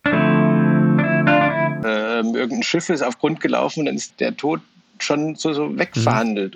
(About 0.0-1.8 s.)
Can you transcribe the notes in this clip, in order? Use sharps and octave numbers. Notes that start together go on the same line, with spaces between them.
D4
D3 F3 A3 C4 E4
D4
E4
D4 F4
D4
E4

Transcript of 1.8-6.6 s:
äh, irgendein Schiff ist auf Grund gelaufen und dann ist der Tod schon so, so wegverhandelt.